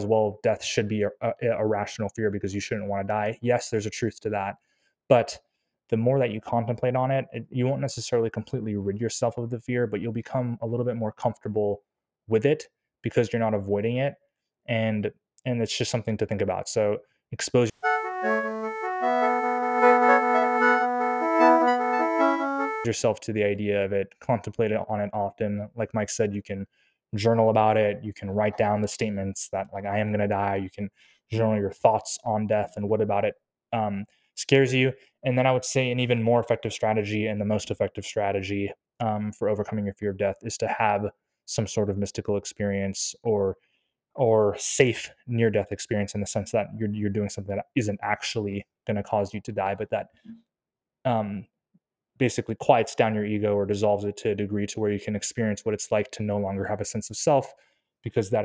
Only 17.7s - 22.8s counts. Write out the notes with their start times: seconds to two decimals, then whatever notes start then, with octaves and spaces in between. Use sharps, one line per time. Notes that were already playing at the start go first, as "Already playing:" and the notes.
17.84 A4 F#5
18.04 F#4
18.23 A3 C#5
18.43 A3
18.62 A4
18.83 F#4
19.02 B3 E5
19.22 A4
19.42 B3
19.61 A4
19.82 B3 B4
20.01 A4
20.08 C#5
20.21 B3
20.34 E5
20.41 A4
20.60 B3 F#5
20.80 B3
21.00 A4
21.21 E4
21.40 B3 A5
21.60 B3
21.67 B5
21.79 A4
21.92 A5
21.99 E4
22.19 C#4 E5
22.38 C#4
22.59 A4